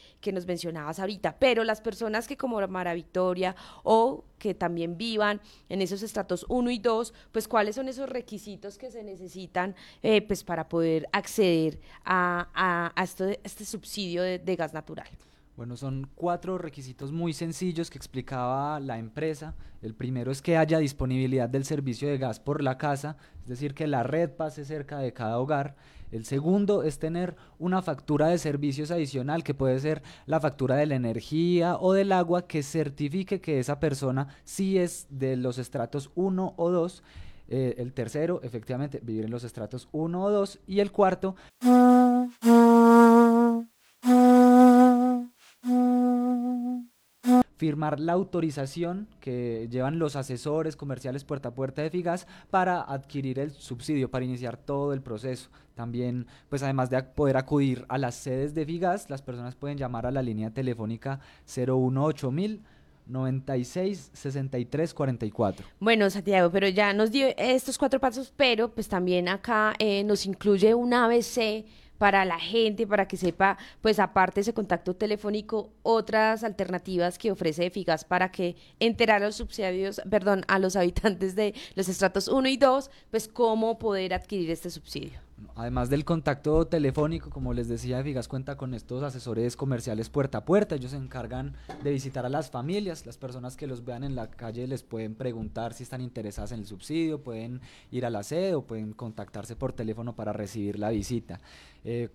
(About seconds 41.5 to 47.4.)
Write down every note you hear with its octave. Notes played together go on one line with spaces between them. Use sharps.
B3
A#3
B3
B3
B3